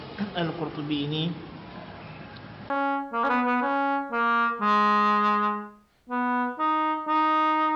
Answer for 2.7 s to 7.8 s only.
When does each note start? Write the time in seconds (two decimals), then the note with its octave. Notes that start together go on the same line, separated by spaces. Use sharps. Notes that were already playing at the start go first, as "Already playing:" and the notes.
Already playing: C#4
3.12 A#3
3.24 C#4
3.29 B3
3.46 B3
3.62 C#4
4.12 A#3
4.61 G#3
6.09 B3
6.59 D#4
7.08 D#4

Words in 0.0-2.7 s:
Al-Qurtubi ini.